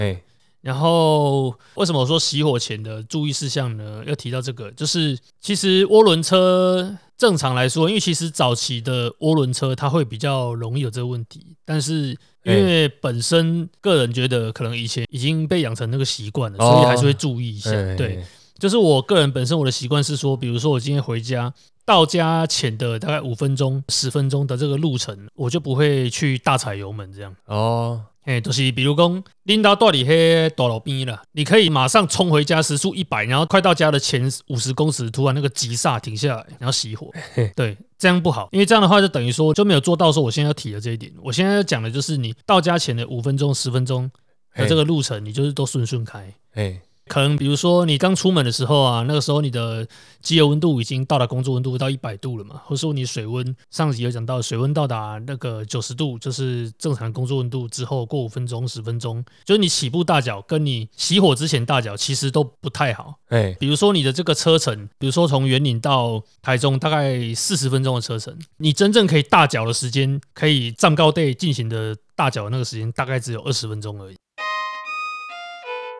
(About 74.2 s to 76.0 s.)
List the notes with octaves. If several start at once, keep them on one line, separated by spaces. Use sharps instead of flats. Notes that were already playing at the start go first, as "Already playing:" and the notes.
D#5 C6
D#6
F5
A4 B4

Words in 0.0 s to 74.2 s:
哎，然后为什么我说熄火前的注意事项呢？要提到这个，就是其实涡轮车正常来说，因为其实早期的涡轮车它会比较容易有这个问题，但是因为本身个人觉得可能以前已经被养成那个习惯了，哦所以还是会注意一下。哎对，，就是我个人本身我的习惯是说，比如说我今天回家。到家前的大概五分钟、十分钟的这个路程，我就不会去大踩油门这样。哦，哎，就是比如讲，拎到到底黑大路边了，你可以马上冲回家，时速一百，然后快到家的前五十公尺，突然那个急刹停下来，然后熄火。对，这样不好，因为这样的话就等于说就没有做到说我现在要提的这一点。我现在要讲的就是你到家前的五分钟、十分钟的这个路程，你就是都顺顺开。哎可能比如说你刚出门的时候啊，那个时候你的机油温度已经到达工作温度到一百度了嘛，或者说你水温上集有讲到水温到达那个九十度，就是正常的工作温度之后过五分钟十分钟，就是你起步大脚跟你熄火之前大脚其实都不太好。哎比如说你的这个车程，比如说从园林到台中大概四十分钟的车程，你真正可以大脚的时间，可以站高地进行的大脚的那个时间大概只有二十分钟而已。